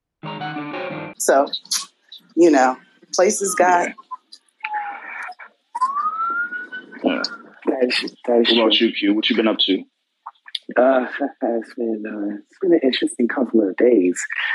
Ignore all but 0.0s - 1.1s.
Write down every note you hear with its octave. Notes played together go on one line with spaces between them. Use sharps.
D#3 G#3 C#5 A#5
D#3 F#5
D3 D4
F#4 C5 C#5 G5 G#5
G2 D#3 F3 D4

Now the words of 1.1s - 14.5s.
So, you know, places got. Yeah. That is, that is What about true. you, Q? What you been up to? Uh, it's been uh, it's been an interesting couple of days.